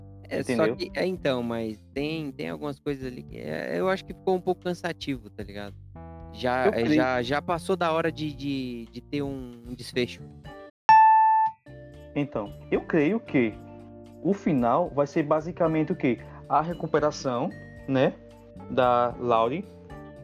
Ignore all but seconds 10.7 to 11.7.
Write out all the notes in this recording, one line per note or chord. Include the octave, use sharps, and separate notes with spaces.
A5